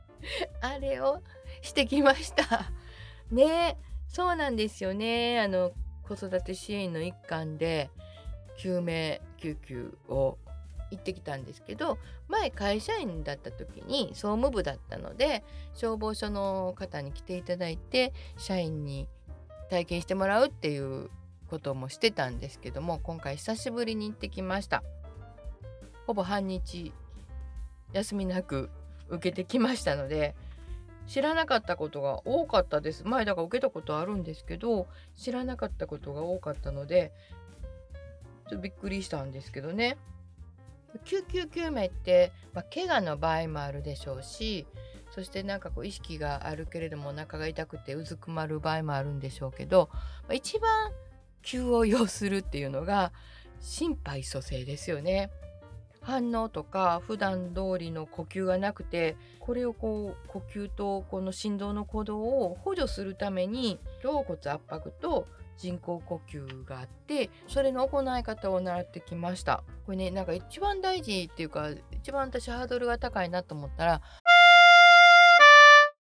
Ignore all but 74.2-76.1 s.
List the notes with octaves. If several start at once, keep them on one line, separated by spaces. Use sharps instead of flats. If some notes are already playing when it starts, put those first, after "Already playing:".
F5
D5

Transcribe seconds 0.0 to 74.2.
あれをしてきました。ねそうなんですよね。あの子育て支援の一環で救命救急を行ってきたんですけど前会社員だった時に総務部だったので消防署の方に来ていただいて社員に体験してもらうっていうこともしてたんですけども今回久しぶりに行ってきました。ほぼ半日休みなく受けてきましたので知らなかったことが多かったです。前だから受けたことあるんですけど知らなかったことが多かったのでちょっとびっくりしたんですけどね。救急救命って、まあ、怪我の場合もあるでしょうしそしてなんかこう意識があるけれどもお腹が痛くてうずくまる場合もあるんでしょうけど、まあ、一番急を要するっていうのが心肺蘇生ですよね。反応とか普段通りの呼吸がなくてこれをこう呼吸とこの振動の鼓動を補助するために胸骨圧迫と人工呼吸があってそれの行い方を習ってきましたこれねなんか一番大事っていうか一番私ハードルが高いなと思ったら